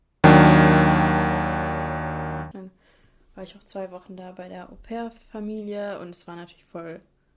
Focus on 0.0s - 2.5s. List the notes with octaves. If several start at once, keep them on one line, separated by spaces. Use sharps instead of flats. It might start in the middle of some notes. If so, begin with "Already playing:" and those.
D#2 D#3 F#3 D4 G5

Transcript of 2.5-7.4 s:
Dann war ich auch zwei Wochen da bei der Au pair-Familie und es war natürlich voll